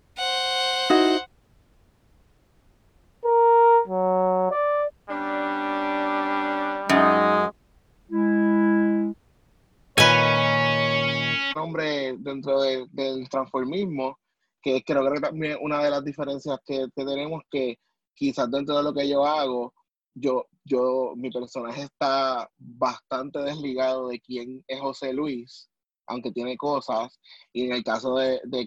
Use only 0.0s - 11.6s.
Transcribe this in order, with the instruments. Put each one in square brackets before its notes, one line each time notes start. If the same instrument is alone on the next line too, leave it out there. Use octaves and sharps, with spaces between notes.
[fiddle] C5 F#5
[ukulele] D#4 E4 F#4
[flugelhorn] A#4
F#3
D5
[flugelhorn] G3 [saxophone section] B3 C#4 D4
[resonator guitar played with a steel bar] F#2 [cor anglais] G#3 [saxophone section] D#4
[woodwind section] G#3 E4
[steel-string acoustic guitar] A#2 D#3 D#5 [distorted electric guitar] C#4 [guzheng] B4 G#5 [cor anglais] C#5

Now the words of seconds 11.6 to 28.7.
nombre dentro del transformismo, que creo que también una de las diferencias que, tenemos que quizás dentro de lo que yo hago, yo, yo, mi personaje está bastante desligado de quién es José Luis, aunque tiene cosas, y en el caso de, de